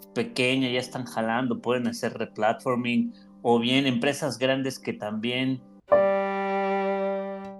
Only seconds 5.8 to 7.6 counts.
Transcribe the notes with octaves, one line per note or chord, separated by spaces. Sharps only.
G3 D5